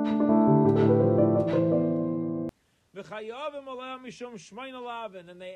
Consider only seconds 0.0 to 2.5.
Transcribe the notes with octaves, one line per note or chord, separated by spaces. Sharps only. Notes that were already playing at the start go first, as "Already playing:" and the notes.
Already playing: A3 D4
A3
D4
A3 E4
D3 G4
A2 G4
A4
A2
B4
F3 C5
A2 D5
E3 D5
E3 C5
B3 D5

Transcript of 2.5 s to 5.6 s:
And they